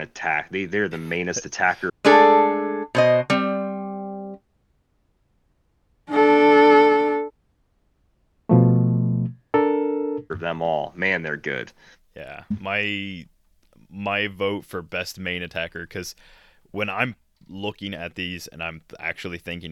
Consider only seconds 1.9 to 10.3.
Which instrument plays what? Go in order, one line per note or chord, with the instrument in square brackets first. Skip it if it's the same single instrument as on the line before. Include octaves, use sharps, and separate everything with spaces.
[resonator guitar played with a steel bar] G#3 A3 D4 G#4 A4
B2 C5 D#5
G3 C4
[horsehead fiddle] D4 A4
[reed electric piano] B2 F3 A3
D4 A4 A#4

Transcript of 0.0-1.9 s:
attack. They they're the mainest attacker